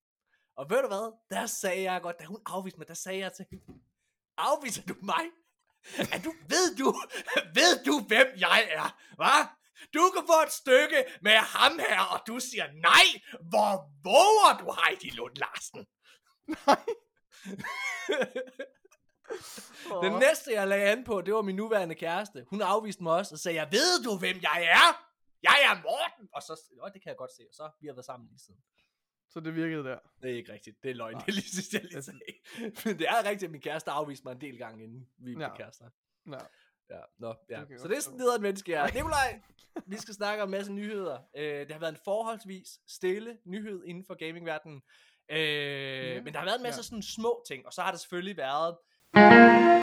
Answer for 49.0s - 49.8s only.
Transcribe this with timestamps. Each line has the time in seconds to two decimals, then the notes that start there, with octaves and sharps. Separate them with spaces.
49.16 G#3 F4
49.31 A#3